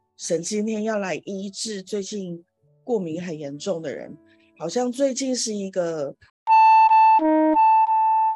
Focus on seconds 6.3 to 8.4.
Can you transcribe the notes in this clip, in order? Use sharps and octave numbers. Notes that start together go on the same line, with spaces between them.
A5
A5
D#4
A5
A5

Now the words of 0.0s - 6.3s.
神今天要来医治最近过敏很严重的人。好像最近是一个